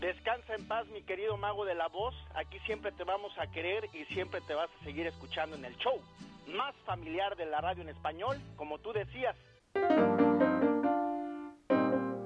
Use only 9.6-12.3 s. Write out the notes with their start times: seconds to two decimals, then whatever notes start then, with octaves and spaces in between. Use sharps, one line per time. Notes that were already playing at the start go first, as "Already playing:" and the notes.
9.75 G4
9.82 F4
9.90 D#4
9.96 G2 F3 A#3 D4
10.18 A#3 D4
10.40 C4 D#4
10.61 A#3 D4
10.83 D4 F4
11.70 A#2 G3 C4 D#4
11.92 C4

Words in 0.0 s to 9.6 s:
Descansa en paz, mi querido mago de la voz. Aquí siempre te vamos a querer y siempre te vas a seguir escuchando en el show más familiar de la radio en español. Como tú decías,